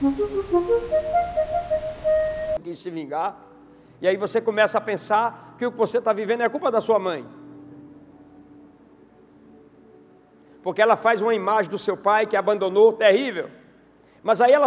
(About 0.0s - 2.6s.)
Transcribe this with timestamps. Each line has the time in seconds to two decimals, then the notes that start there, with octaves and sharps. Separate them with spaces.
0.01 C#4
0.18 G#4
0.34 G4
0.52 F4
0.68 A#4
0.91 D#5
1.13 F5
1.36 D#5
1.53 F5
1.70 D#5
2.04 D#5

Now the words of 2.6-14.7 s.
quis se vingar. E aí você começa a pensar que o que você está vivendo é culpa da sua mãe. Porque ela faz uma imagem do seu pai que abandonou, terrível. Mas aí ela